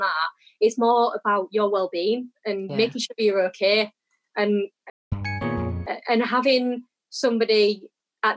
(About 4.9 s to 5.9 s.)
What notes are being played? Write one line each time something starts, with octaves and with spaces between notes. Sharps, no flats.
G2
G#5 C#7
A#2 D#3 B3 G#4 C#5
F2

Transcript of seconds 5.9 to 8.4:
and having somebody at